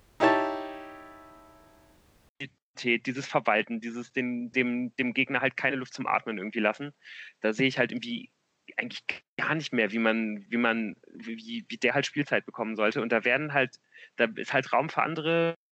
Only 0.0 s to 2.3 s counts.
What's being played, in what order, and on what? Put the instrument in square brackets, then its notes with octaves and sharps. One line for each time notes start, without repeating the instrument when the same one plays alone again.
[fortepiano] D#4 E4 G4 C#5 A5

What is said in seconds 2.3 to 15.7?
dieses Verwalten, dieses dem, dem, dem Gegner halt keine Luft zum Atmen irgendwie lassen, da sehe ich halt irgendwie eigentlich gar nicht mehr, wie man, wie man, wie, wie der halt Spielzeit bekommen sollte. Und da werden halt, da ist halt Raum für andere,